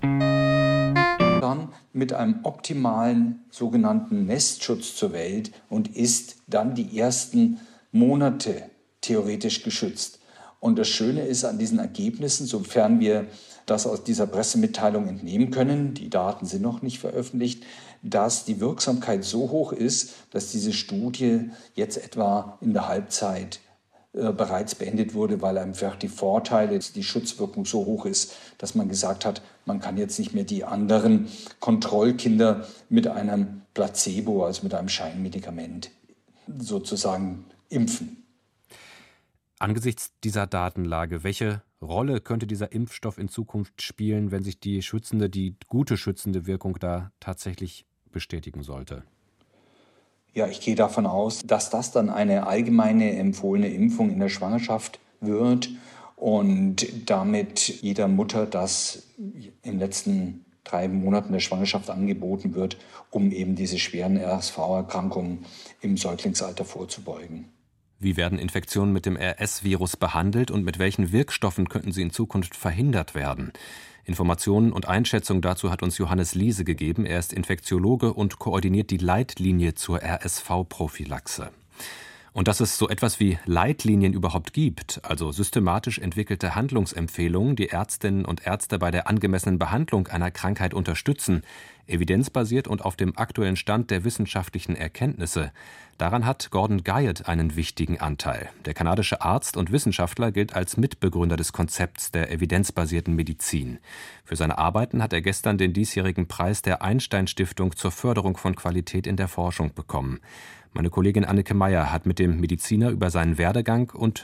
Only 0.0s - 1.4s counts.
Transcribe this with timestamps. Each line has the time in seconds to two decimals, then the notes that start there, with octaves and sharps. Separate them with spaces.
0.03 C#3
0.20 D#5
0.96 F4
1.20 G#2 B2 F3 D5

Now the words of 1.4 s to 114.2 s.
dann mit einem optimalen sogenannten Nestschutz zur Welt und ist dann die ersten Monate theoretisch geschützt. Und das Schöne ist an diesen Ergebnissen, sofern wir das aus dieser Pressemitteilung entnehmen können, die Daten sind noch nicht veröffentlicht, dass die Wirksamkeit so hoch ist, dass diese Studie jetzt etwa in der Halbzeit äh, bereits beendet wurde, weil einfach die Vorteile, die Schutzwirkung so hoch ist, dass man gesagt hat, man kann jetzt nicht mehr die anderen Kontrollkinder mit einem Placebo, also mit einem Scheinmedikament sozusagen impfen. Angesichts dieser Datenlage, welche Rolle könnte dieser Impfstoff in Zukunft spielen, wenn sich die schützende, die gute schützende Wirkung da tatsächlich bestätigen sollte? Ja, ich gehe davon aus, dass das dann eine allgemeine empfohlene Impfung in der Schwangerschaft wird und damit jeder Mutter das in den letzten drei Monaten der Schwangerschaft angeboten wird, um eben diese schweren RSV-Erkrankungen im Säuglingsalter vorzubeugen. Wie werden Infektionen mit dem RS-Virus behandelt und mit welchen Wirkstoffen könnten sie in Zukunft verhindert werden? Informationen und Einschätzungen dazu hat uns Johannes Liese gegeben. Er ist Infektiologe und koordiniert die Leitlinie zur RSV-Prophylaxe. Und dass es so etwas wie Leitlinien überhaupt gibt, also systematisch entwickelte Handlungsempfehlungen, die Ärztinnen und Ärzte bei der angemessenen Behandlung einer Krankheit unterstützen, evidenzbasiert und auf dem aktuellen Stand der wissenschaftlichen Erkenntnisse. Daran hat Gordon Guyatt einen wichtigen Anteil. Der kanadische Arzt und Wissenschaftler gilt als Mitbegründer des Konzepts der evidenzbasierten Medizin. Für seine Arbeiten hat er gestern den diesjährigen Preis der Einstein Stiftung zur Förderung von Qualität in der Forschung bekommen. Meine Kollegin Anneke Meyer hat mit dem Mediziner über seinen Werdegang und